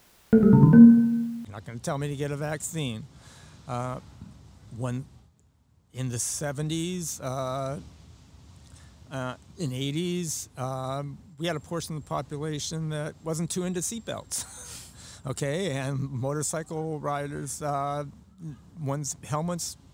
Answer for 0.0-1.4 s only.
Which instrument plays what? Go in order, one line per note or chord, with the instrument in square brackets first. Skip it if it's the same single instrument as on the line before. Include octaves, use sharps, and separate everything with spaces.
[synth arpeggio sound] A3
G3
C#3
D#3
A#3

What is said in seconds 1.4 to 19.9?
You're not going to tell me to get a vaccine. Uh, when in the 70s, uh, uh, in 80s, um, we had a portion of the population that wasn't too into seatbelts. okay, and motorcycle riders, uh, one's helmets